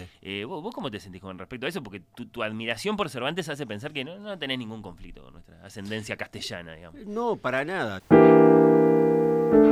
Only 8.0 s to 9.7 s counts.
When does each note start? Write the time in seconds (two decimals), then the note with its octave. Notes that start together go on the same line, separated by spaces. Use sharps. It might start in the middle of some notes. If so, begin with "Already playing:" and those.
8.10 E3 A#3 D4 G4
9.51 A3 D4 A4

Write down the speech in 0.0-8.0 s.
Eh, ¿vos, vos cómo te sentís con respecto a eso? Porque tu, tu admiración por Cervantes hace pensar que no, no tenés ningún conflicto con nuestra ascendencia castellana, digamos. No, para nada.